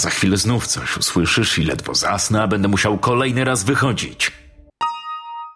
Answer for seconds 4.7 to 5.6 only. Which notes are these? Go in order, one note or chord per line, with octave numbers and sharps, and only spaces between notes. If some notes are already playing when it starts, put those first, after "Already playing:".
A#5 D#6